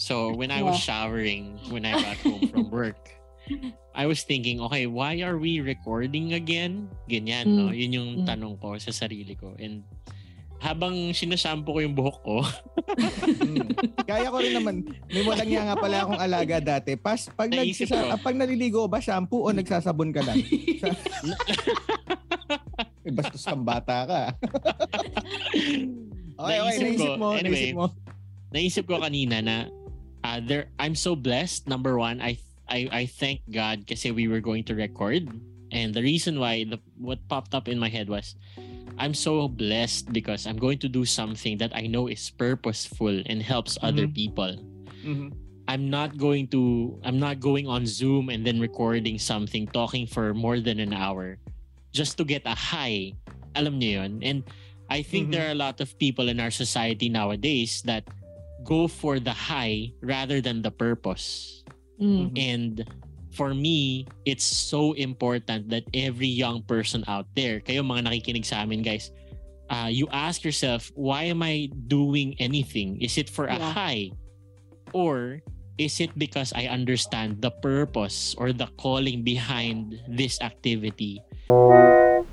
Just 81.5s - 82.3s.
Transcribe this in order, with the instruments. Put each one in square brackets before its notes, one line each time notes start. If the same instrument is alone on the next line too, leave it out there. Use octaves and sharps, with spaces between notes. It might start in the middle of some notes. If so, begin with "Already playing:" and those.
Already playing: [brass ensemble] B2
[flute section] F4 B4 D#5 F#5